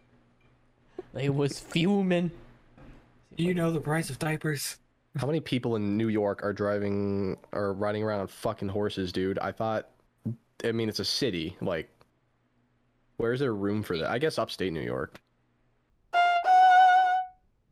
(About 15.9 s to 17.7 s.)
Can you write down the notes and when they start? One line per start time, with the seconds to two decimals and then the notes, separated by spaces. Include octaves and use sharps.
16.14 F5
16.45 F#5